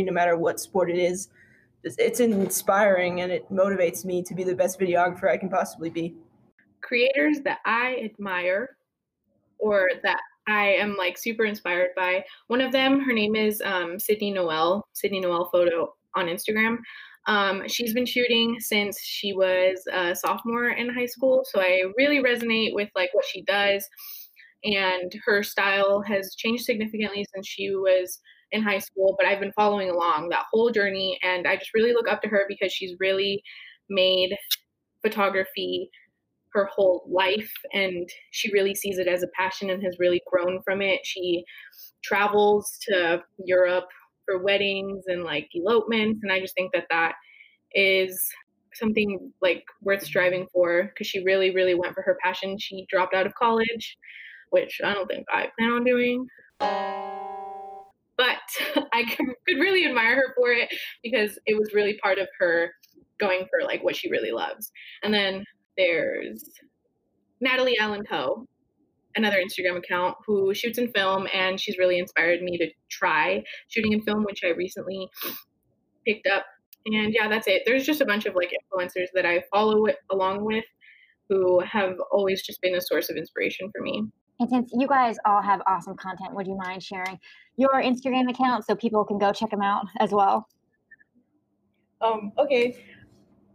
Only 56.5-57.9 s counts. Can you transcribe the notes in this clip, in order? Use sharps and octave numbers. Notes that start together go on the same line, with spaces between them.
G3 G#3 G#4